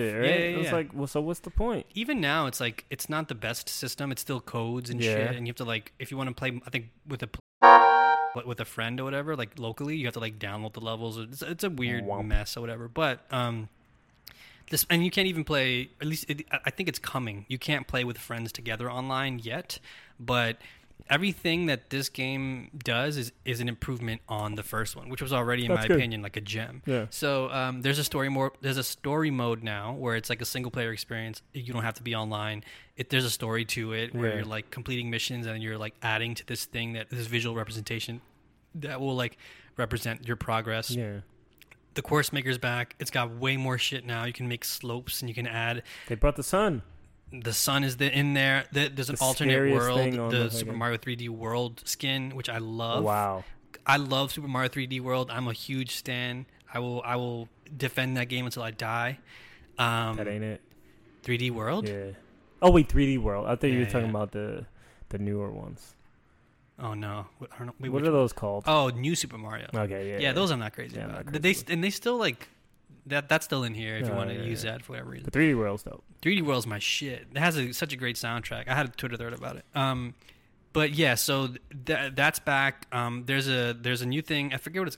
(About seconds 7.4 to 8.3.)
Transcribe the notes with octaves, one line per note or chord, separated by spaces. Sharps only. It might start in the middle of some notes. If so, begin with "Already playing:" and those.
B3 F4 A#4 C#5 G5 A#5
A#4 G5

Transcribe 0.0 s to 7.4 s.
shit, Yeah, right? yeah, It was yeah. like, well, so what's the point? even now it's like it's not the best system it's still codes and Yeah. shit and you have to like if you want to play i think with a